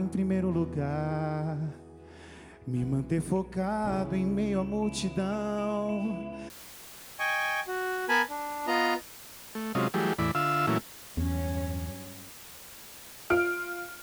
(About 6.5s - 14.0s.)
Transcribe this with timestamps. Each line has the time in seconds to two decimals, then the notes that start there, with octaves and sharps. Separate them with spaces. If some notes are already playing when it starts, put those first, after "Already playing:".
7.19 D#5 G5 G#5 C#6
7.67 F#4
8.09 B3 A#4 G#5 A5 B5
8.30 D4
8.67 B3 F4 D#5 A#5
9.55 A3
9.75 C3 F#3 G#3 C#4 F4 D#5
9.94 E3 F#3 G3 A3 G4 G#4
10.19 E2 A2 E3 D5 B5
10.35 D3 F4 E5 F5 E6
10.67 A#2 E3 F#3 A3 C#4 E4
11.17 E2 G2 F#3 C#4
13.30 F4 F6 D7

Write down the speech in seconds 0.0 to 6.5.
em primeiro lugar, me manter focado em meio à multidão.